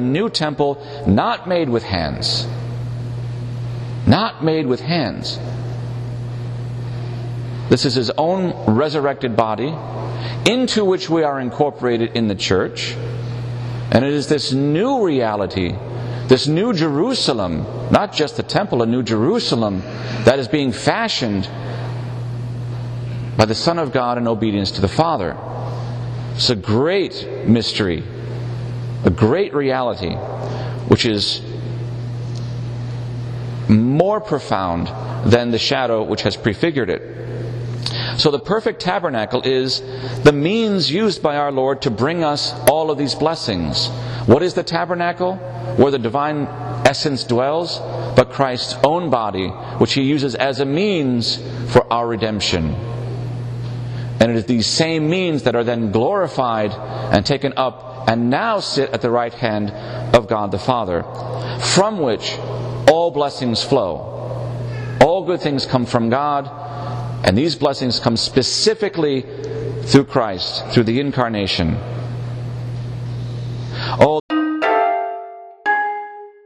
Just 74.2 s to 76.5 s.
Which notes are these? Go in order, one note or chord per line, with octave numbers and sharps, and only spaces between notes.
D#4
G4 A4 E5 F5
G#4